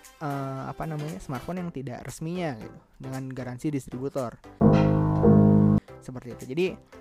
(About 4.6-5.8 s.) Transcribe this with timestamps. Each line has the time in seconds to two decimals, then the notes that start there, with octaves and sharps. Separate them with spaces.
4.61 G#1 G#2 D#3
5.23 G#1 G#2 D#3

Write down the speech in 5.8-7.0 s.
Seperti itu. Jadi